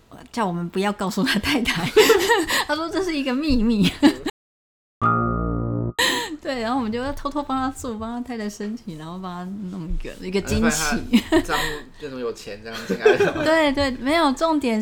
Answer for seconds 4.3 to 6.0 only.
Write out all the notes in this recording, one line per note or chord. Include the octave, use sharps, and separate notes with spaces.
A#1 D6 D#6 F6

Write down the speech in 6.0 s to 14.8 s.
对，然后我们就要偷偷帮他做，帮他太太申请，然后帮他弄一个一个惊喜，就这么有钱这样子。对对，没有重点。